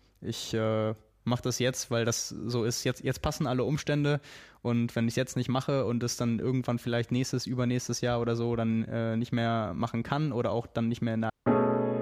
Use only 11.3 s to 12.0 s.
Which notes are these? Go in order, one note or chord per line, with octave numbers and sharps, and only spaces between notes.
B2 A3 C#4 G#4